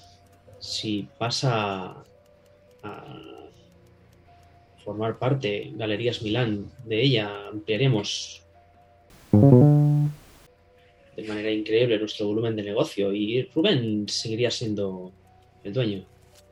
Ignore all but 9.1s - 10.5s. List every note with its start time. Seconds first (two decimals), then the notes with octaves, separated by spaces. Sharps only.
9.33 G#2
9.43 C#3
9.52 B2
9.61 D3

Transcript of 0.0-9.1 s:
Si pasa a formar parte Galerías Milán de ella, ampliaremos